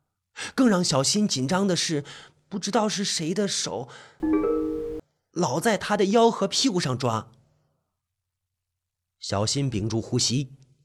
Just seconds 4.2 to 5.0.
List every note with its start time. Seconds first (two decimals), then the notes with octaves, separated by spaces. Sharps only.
4.23 D#4
4.33 G#4
4.43 A#4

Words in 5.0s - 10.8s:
老在他的腰和屁股上抓。小新屏住呼吸，